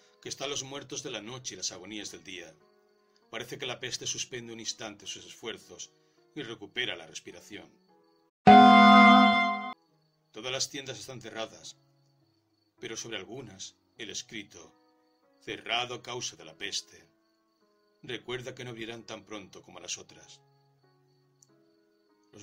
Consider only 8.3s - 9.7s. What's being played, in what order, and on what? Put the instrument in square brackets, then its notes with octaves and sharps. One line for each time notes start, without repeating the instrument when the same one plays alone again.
[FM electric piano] G#3 [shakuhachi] B3 [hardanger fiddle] F5 C6 [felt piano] F#5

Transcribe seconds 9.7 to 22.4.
Todas las tiendas están cerradas, pero sobre algunas el escrito, cerrado a causa de la peste, recuerda que no abrirán tan pronto como las otras. Los